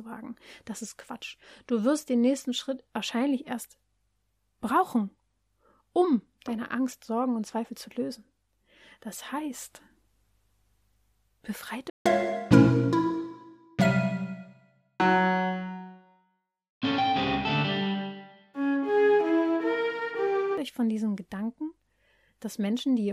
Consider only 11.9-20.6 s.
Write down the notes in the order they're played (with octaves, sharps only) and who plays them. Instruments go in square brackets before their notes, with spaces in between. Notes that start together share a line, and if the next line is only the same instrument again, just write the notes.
[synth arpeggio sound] G#3 F4 A#4 C#5 E5 F5
B2 F3 A3 C#4 E4 A#4
E4
C3 F#3 G3 E5 F6 D#7
[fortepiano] F#3
[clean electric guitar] C4 C#4 A4
G5
C#2 C#3 G#3 C4 G4
D3 A3 A4
G3
[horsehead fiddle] C#4
G#4
E4
A#4
G4